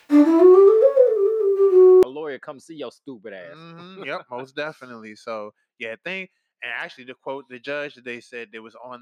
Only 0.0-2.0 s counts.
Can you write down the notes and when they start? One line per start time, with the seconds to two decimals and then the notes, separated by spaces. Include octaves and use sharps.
0.11 D4
0.25 E4
0.40 F#4
0.54 G4
0.68 A4
0.82 C#5
0.97 B4
1.07 A4
1.16 G4
1.26 A4
1.41 G4
1.55 G4
1.70 F#4